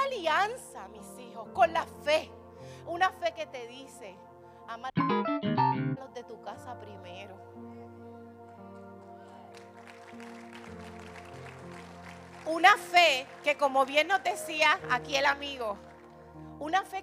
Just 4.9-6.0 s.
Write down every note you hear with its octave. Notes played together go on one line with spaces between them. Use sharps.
E3 C#4 C6
G#3 F#4 G#4 A#4 B4
D4 E5
D#2 G#2 G#3
C3 G4 A5 A#5
D2 G2 C3